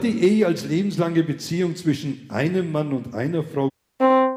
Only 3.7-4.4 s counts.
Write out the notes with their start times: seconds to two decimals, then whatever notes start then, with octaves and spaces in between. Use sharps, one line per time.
4.01 C4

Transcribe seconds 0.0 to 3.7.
die Ehe als lebenslange Beziehung zwischen einem Mann und einer Frau